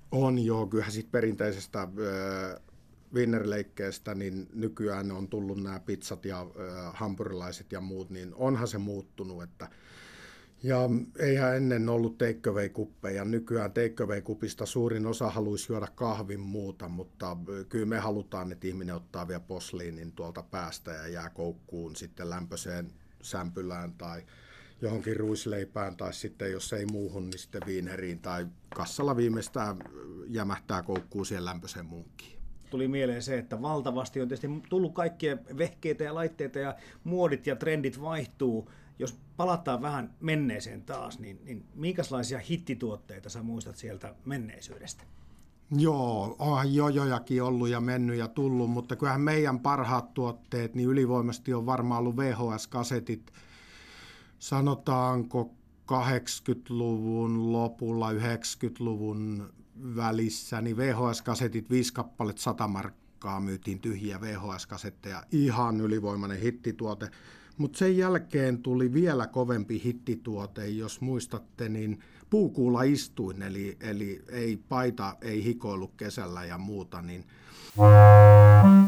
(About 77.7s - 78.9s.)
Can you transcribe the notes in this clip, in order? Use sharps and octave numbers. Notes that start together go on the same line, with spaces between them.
G#2
G3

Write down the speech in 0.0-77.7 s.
On joo, kyllähän sitten perinteisestä vinnerileikkeestä, niin nykyään on tullut nämä pizzat ja hampurilaiset ja muut, niin onhan se muuttunut, että ja eihän ennen ollut takeaway-kuppeja. Nykyään takeaway-kupista suurin osa haluaisi juoda kahvin muuta, mutta kyllä me halutaan, että ihminen ottaa vielä posliinin tuolta päästä ja jää koukkuun sitten lämpöiseen sämpylään tai johonkin ruisleipään tai sitten jos ei muuhun, niin sitten viineriin tai kassalla viimeistään jämähtää koukkuun siihen lämpöiseen munkkiin tuli mieleen se, että valtavasti on tietysti tullut kaikkia vehkeitä ja laitteita ja muodit ja trendit vaihtuu. Jos palataan vähän menneeseen taas, niin, niin minkälaisia hittituotteita sä muistat sieltä menneisyydestä? Joo, onhan jojojakin ollut ja mennyt ja tullut, mutta kyllähän meidän parhaat tuotteet, niin ylivoimasti on varmaan ollut VHS-kasetit, sanotaanko 80-luvun lopulla, 90-luvun välissä, niin VHS-kasetit, viisi kappaletta 100 markkaa myytiin tyhjiä VHS-kasetteja, ihan ylivoimainen hittituote. Mutta sen jälkeen tuli vielä kovempi hittituote, jos muistatte, niin puukuulla istuin, eli, eli ei paita, ei hikoilu kesällä ja muuta, niin